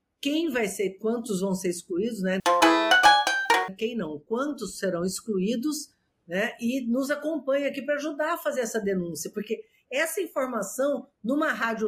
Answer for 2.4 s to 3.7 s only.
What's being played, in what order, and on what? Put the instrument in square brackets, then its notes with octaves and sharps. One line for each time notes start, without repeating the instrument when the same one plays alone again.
[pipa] F3
A3 E4 G#4 B4
F#5
D5 F#5 G#5
G5
F#3 A#4